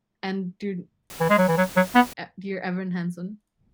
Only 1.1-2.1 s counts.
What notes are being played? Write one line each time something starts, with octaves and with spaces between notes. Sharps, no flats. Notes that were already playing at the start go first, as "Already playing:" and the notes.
E3
G#3
F#3
E3
F#3
F#3
B3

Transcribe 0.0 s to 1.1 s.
and Dear,